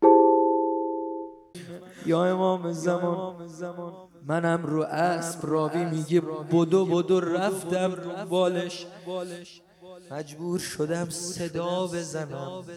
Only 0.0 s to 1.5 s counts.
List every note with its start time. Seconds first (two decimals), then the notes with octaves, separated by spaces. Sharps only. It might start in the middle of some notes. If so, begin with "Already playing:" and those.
0.02 E4 G4 G#4 C5 A5